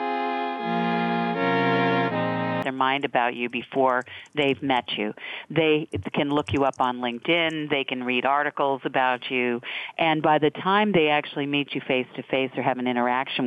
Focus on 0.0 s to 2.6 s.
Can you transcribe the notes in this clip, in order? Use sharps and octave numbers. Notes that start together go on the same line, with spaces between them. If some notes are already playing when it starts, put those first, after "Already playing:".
Already playing: C4 F4 G#4
F3 A#3 F4 G#4
C3 F#3 C#4 F4 A#4
A#2 F3 G#3 C4 D#4